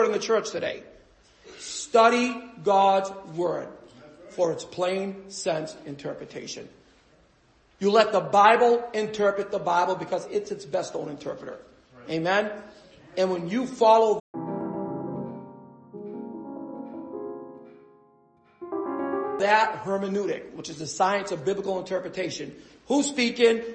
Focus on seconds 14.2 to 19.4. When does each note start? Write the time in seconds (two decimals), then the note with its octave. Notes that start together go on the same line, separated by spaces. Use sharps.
14.34 C3 E3
14.47 G3 A#3
14.60 E3 G3
14.74 E3 G3
14.87 C#3 F3
15.00 E3 G3
15.07 C4
15.14 G3 A#3
15.93 F3 G#3
16.13 A#3 C#4
16.33 E4
16.45 C#4
16.56 C4 E4
16.73 A#3 C#4
16.93 C4 E4
17.13 F4 G#4
18.61 F4
18.72 E4 G4
18.86 C#4 F4
18.99 C#4 F4
19.13 G4
19.23 G#4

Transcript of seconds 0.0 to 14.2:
in the church today. Study God's word for its plain sense interpretation. You let the Bible interpret the Bible because it's its best own interpreter. Amen? And when you follow